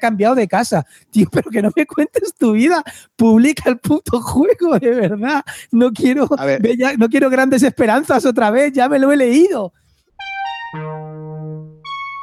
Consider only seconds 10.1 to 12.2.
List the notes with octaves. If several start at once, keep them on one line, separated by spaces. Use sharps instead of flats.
G5
A#5
D#3
C#6